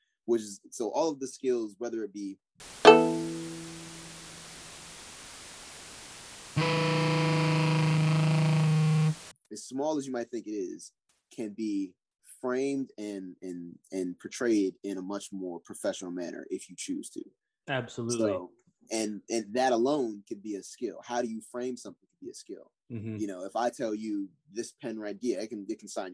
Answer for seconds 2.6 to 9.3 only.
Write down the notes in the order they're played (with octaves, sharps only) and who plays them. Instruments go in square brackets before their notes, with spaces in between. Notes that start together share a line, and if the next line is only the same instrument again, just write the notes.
[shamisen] E3 B3 A4
[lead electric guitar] D#3 B4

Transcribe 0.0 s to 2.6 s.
which is so all of the skills, whether it be